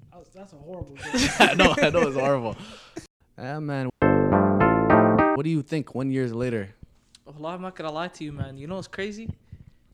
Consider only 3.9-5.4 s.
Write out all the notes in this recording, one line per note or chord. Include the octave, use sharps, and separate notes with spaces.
G1 A4 C5
G2 F3 A3
A1 F4 A4
A2 F3 A3 D#4 G4
D#4 G4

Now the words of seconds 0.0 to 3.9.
That's, that's a horrible. joke. I know, I know, it's horrible. Yeah, man.